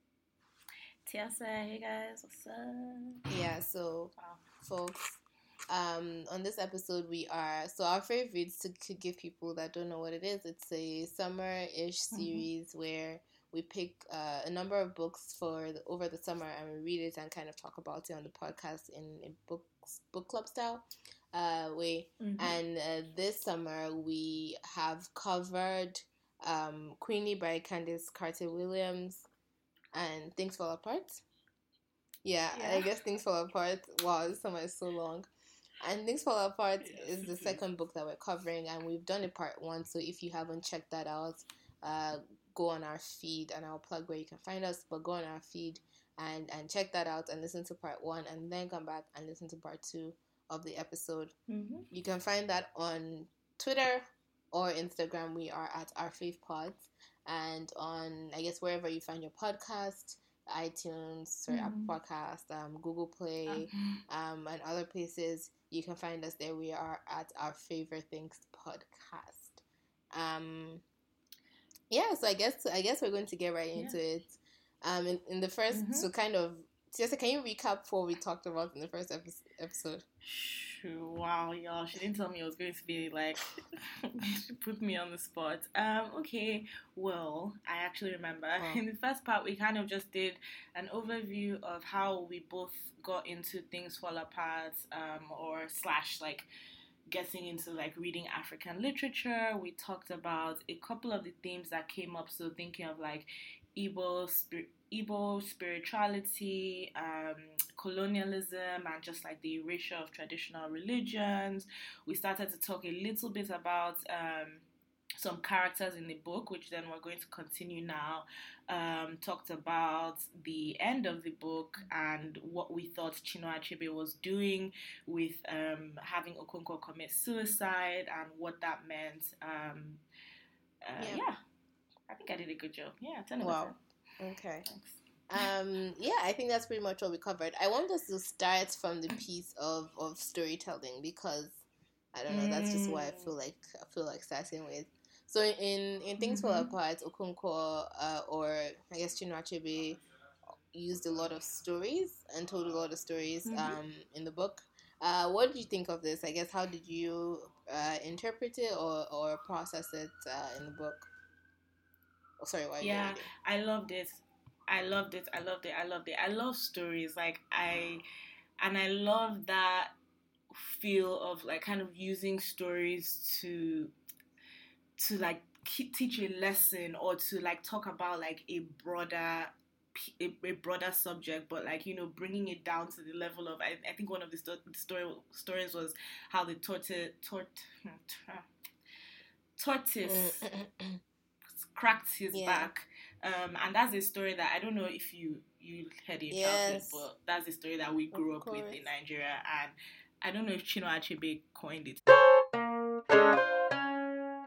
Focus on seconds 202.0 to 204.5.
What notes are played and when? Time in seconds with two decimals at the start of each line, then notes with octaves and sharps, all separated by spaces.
202.07 A4 C5 C#5 G#5
202.53 A#3
203.09 G#3 C#4 D4 A4
203.33 F4 C5
203.71 C#4